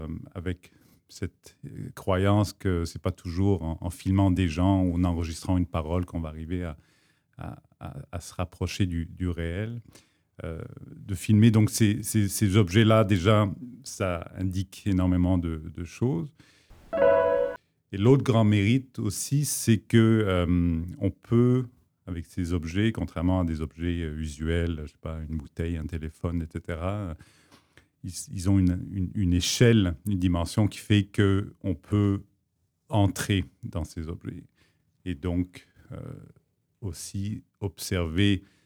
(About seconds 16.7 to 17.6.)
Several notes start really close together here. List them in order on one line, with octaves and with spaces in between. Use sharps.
E5 C#5 B4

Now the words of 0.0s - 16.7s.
avec cette croyance que c'est pas toujours en, filmant des gens ou en enregistrant une parole qu'on va arriver à, se rapprocher du, réel. Euh, de filmer. Donc ces, objets-là, déjà, ça indique énormément de, choses.